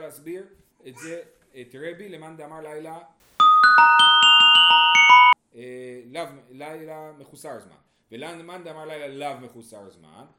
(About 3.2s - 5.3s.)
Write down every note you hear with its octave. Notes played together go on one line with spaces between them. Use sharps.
D#6
F#6
A#5
G7
F7
F7
F#7
A#5
C#7
B5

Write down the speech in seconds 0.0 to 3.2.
להסביר את זה, את רבי למאן דאמר לילה,